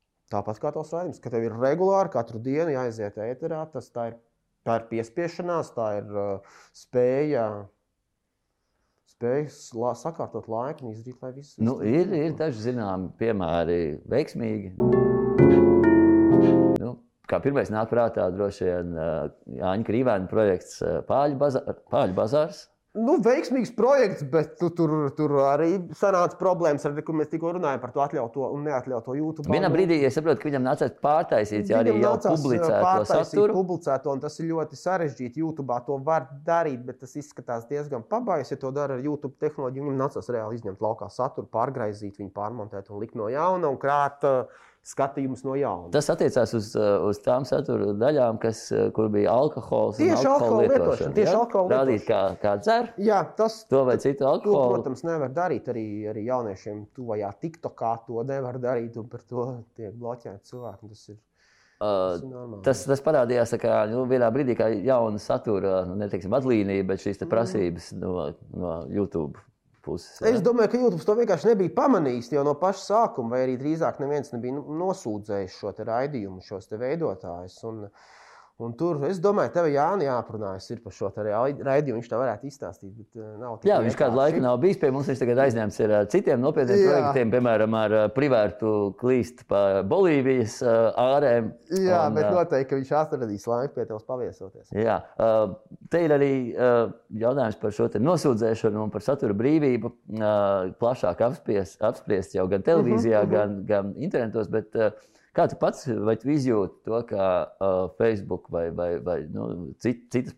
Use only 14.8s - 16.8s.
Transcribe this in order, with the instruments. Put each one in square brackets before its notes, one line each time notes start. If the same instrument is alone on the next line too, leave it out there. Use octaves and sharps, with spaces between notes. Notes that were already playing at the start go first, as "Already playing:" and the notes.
Already playing: [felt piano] C2 B2 F#3 A3
[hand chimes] G4
[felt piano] F2 C#3 F#3 A3 C#4 [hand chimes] F4
[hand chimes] E4
[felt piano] C3 F3 G#3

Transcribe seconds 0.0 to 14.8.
Tāpat kā tavs raidījums, ka tev ir regulāri katru dienu jāiziet ēterā, tas tā ir, tā ir piespiešanās, tā ir uh, spēja, spēja sakārtot laiku un izdarīt, lai viss Nu, ir, ir daži zināmi piemēri veiksmīgi.